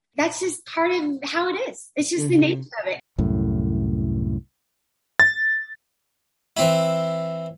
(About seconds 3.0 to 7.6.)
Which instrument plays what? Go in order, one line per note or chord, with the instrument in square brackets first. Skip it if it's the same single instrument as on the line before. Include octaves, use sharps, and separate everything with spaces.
[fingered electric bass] C2 F#2 A2
[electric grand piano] A6
[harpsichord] E3 C4 E4